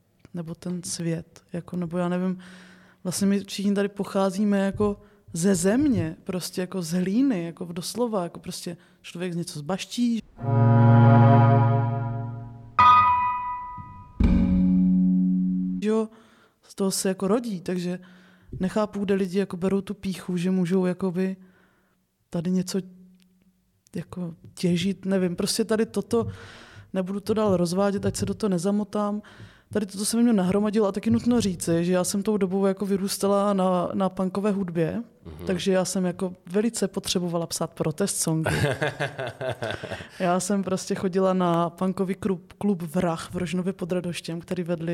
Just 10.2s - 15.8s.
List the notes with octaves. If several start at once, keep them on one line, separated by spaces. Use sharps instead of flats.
A#2 C#3
B5 D#6
F#3 C#4